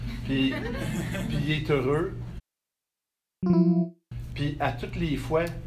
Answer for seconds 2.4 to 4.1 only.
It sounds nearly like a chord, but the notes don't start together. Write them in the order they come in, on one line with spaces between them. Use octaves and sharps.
F#3 F4 F3 E4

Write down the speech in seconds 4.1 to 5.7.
Puis à toutes les fois,